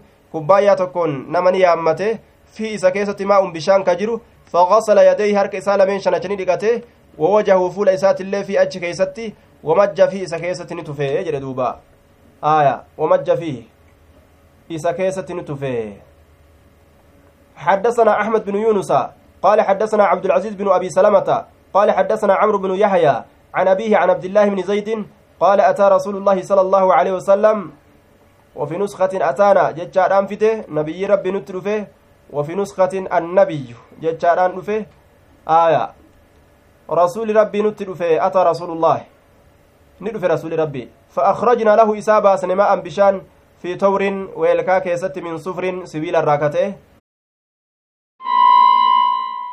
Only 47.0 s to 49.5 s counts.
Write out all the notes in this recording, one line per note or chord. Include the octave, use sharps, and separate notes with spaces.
B5 C6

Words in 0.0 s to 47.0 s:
كبايا تكون نمني أمته في سكيسة ماء بشان كجر فغسل يديه هرك إسالة من شنجني لقته ووجهه فول إسات الله في أجه كيستي ومج في سكيسة نتفه يجري دوبا. آية. ومج فيه. إسا كيسة نتفه. حدثنا أحمد بن يونس قال حدثنا عبد العزيز بن أبي سلمة قال حدثنا عمرو بن يحيى عن أبيه عن عبد الله بن زيد قال أتى رسول الله صلى الله عليه وسلم وفي نسخة أتانا جتشاران فته نبي ربي نترفه وفي نسخة النبي جتشاران رفه آية رسول ربي نترفه أتى رسول الله ندفه رسول ربي فأخرجنا له إسابة سنماء بشان في تور ويلكا كيست من صفر سبيل الراكته